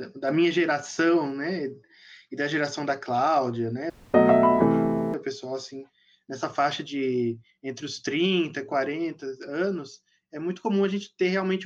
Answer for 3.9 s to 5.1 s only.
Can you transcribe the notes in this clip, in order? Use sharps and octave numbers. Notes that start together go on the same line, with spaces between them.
B2 F#3 A3 D#5
E5
B5
C3 E3 A3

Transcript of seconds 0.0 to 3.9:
da minha geração, né? E da geração da Cláudia, né?